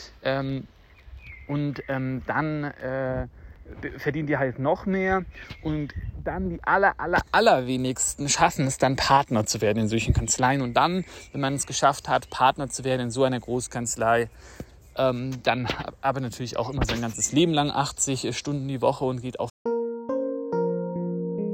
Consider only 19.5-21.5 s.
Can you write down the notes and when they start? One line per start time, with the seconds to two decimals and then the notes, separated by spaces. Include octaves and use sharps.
19.65 A#3 A#4
20.09 C#4 C5
20.52 F3 A#4
20.96 F3
21.38 G#3